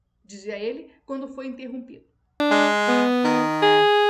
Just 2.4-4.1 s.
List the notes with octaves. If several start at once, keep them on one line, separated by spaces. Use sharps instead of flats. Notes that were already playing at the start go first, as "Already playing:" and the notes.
Already playing: D4
G#3
B3
D#3
G#4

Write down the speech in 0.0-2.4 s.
dizia ele quando foi interrompido.